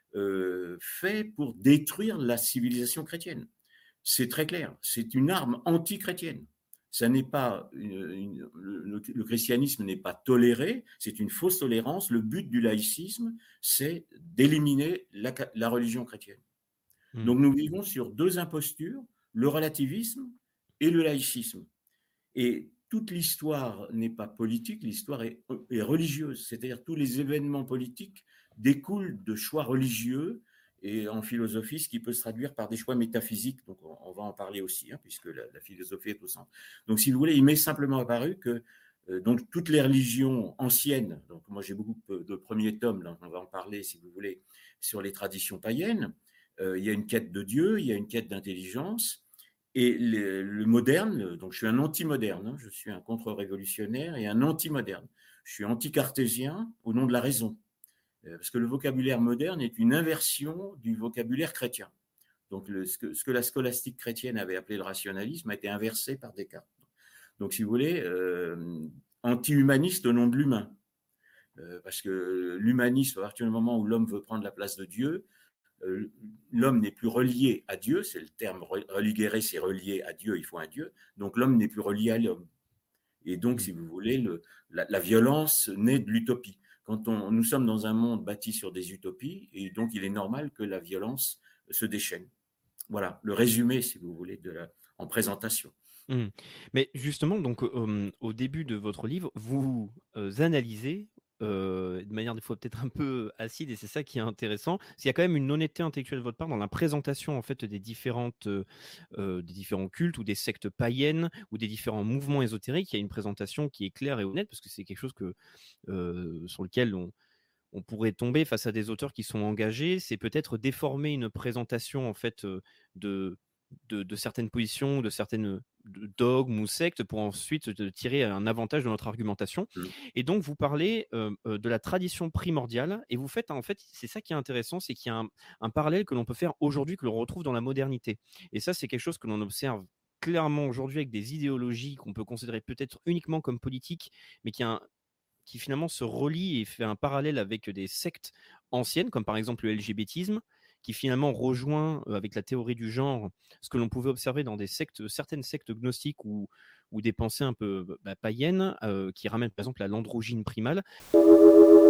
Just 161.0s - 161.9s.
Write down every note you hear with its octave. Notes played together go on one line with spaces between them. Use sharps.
E4 G#4 D5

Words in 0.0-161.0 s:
euh, fait pour détruire la civilisation chrétienne. C'est très clair. C'est une arme anti-chrétienne. Ça n'est pas une, le, christianisme n'est pas toléré. C'est une fausse tolérance. Le but du laïcisme, c'est d'éliminer la, la, religion chrétienne. Hmm. Donc nous vivons sur deux impostures le relativisme et le laïcisme. Et toute l'histoire n'est pas politique, l'histoire est, religieuse, c'est-à-dire tous les événements politiques découlent de choix religieux et en philosophie, ce qui peut se traduire par des choix métaphysiques. Donc, on, va en parler aussi, hein, puisque la, philosophie est au centre. Donc, si vous voulez, il m'est simplement apparu que euh, donc toutes les religions anciennes. Donc, moi, j'ai beaucoup de premiers tomes, on va en parler, si vous voulez, sur les traditions païennes. Euh, il y a une quête de Dieu, il y a une quête d'intelligence. Et le, moderne, donc je suis un anti-moderne, hein, je suis un contre-révolutionnaire et un anti-moderne. Je suis anti-cartésien au nom de la raison. Euh, parce que le vocabulaire moderne est une inversion du vocabulaire chrétien. Donc le, ce, que, la scolastique chrétienne avait appelé le rationalisme a été inversé par Descartes. Donc si vous voulez, euh, anti-humaniste au nom de l'humain. Euh, parce que l'humanisme, à partir du moment où l'homme veut prendre la place de Dieu, l'homme n'est plus relié à Dieu, c'est le terme religere, c'est relié à Dieu, il faut un Dieu, donc l'homme n'est plus relié à l'homme. Et donc, si vous voulez, le, la, violence naît de l'utopie. Quand on, nous sommes dans un monde bâti sur des utopies, et donc il est normal que la violence se déchaîne. Voilà, le résumé, si vous voulez, de la, en présentation. Mmh. Mais justement, donc euh, au début de votre livre, vous euh, analysez euh, de manière des fois peut-être un peu acide et c'est ça qui est intéressant. Il y a quand même une honnêteté intellectuelle de votre part dans la présentation en fait des différentes euh, euh, des différents cultes ou des sectes païennes ou des différents mouvements ésotériques. Il y a une présentation qui est claire et honnête parce que c'est quelque chose sur lequel on, on pourrait tomber face à des auteurs qui sont engagés. C'est peut-être déformer une présentation en fait de de, de certaines positions, de certaines dogme ou secte pour ensuite tirer un avantage de notre argumentation. Mm. Et donc, vous parlez euh, euh, de la tradition primordiale et vous faites, en fait, c'est ça qui est intéressant, c'est qu'il y a un, un parallèle que l'on peut faire aujourd'hui, que l'on retrouve dans la modernité. Et ça, c'est quelque chose que l'on observe clairement aujourd'hui avec des idéologies qu'on peut considérer peut-être uniquement comme politiques, mais qui, a un- qui finalement se relient et fait un parallèle avec des sectes anciennes, comme par exemple le LGBTisme, qui finalement rejoint euh, avec la théorie du genre ce que l'on pouvait observer dans des sectes, certaines sectes gnostiques ou, des pensées un peu bah, païennes, euh, qui ramènent par exemple à l'androgyne primale.